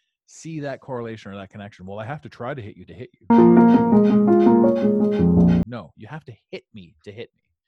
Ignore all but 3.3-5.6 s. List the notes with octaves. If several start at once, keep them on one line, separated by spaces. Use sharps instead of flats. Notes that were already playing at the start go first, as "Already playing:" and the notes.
Already playing: A#3
F3
A#3
A#3
G#3
G#3
F4
A#3
C#5
G#3
G#3
F2
A#1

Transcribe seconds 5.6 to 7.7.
No, you have to hit me to hit me.